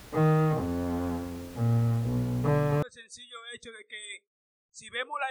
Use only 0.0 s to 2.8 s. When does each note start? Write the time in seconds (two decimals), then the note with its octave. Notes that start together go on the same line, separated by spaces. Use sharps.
0.13 D#3
0.58 F2
1.55 A#2
2.07 B1
2.44 D3